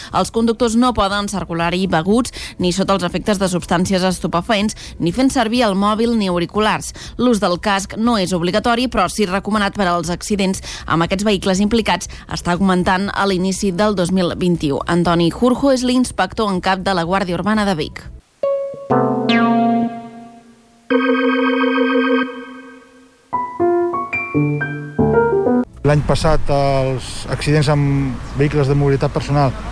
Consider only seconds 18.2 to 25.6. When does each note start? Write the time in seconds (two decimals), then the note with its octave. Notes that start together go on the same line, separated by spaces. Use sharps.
18.43 C#5
18.90 C3 A3 B3
19.29 A#3
20.90 C4 A#4 B4 C#6 D#6 G6
23.33 B5
23.60 F4
23.93 C#6
24.13 D7
24.34 D3
24.61 G6
24.98 D2
25.13 A#4
25.32 G4
25.46 B3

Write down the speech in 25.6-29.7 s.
L'any passat els accidents amb vehicles de mobilitat personal